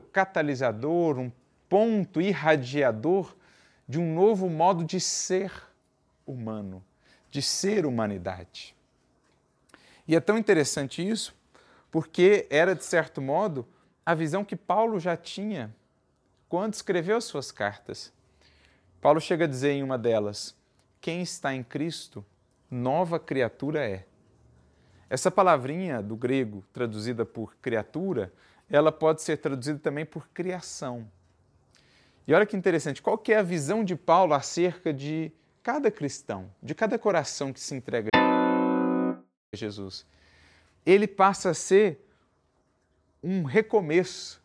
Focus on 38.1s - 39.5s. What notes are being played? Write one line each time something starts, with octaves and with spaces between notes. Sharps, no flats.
F#3 C4 D#4 B4 A5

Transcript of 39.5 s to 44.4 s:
a Jesus? Ele passa a ser um recomeço,